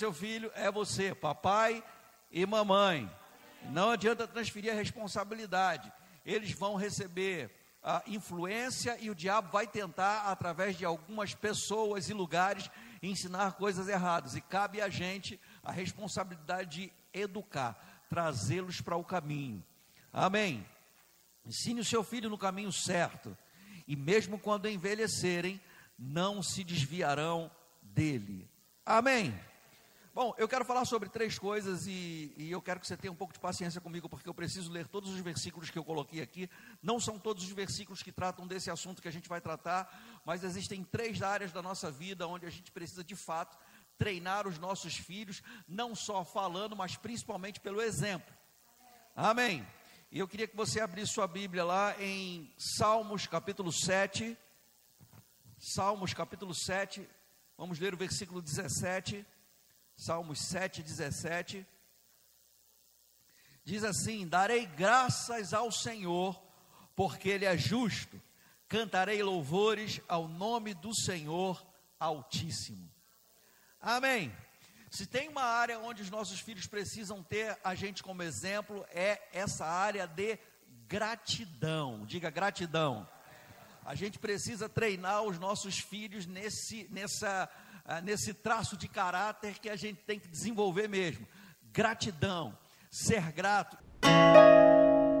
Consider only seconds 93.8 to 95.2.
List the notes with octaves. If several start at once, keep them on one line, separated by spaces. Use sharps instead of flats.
E3 C#4 B4
D#5 G#5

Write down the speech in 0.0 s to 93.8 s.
seu filho é você, papai e mamãe. Não adianta transferir a responsabilidade eles vão receber a influência e o diabo vai tentar, através de algumas pessoas e lugares, ensinar coisas erradas. E cabe a gente a responsabilidade de educar, trazê-los para o caminho. Amém. Ensine o seu filho no caminho certo, e mesmo quando envelhecerem, não se desviarão dele. Amém. Bom, eu quero falar sobre três coisas e, e, eu quero que você tenha um pouco de paciência comigo, porque eu preciso ler todos os versículos que eu coloquei aqui. Não são todos os versículos que tratam desse assunto que a gente vai tratar, mas existem três áreas da nossa vida onde a gente precisa de fato treinar os nossos filhos, não só falando, mas principalmente pelo exemplo. Amém. E eu queria que você abrisse sua Bíblia lá em Salmos capítulo 7. Salmos capítulo 7, vamos ler o versículo 17. Salmos 7, 17. Diz assim: Darei graças ao Senhor, porque Ele é justo, cantarei louvores ao nome do Senhor Altíssimo. Amém. Se tem uma área onde os nossos filhos precisam ter a gente como exemplo, é essa área de gratidão. Diga gratidão. A gente precisa treinar os nossos filhos nesse, nessa nesse traço de caráter que a gente tem que desenvolver mesmo: gratidão, ser grato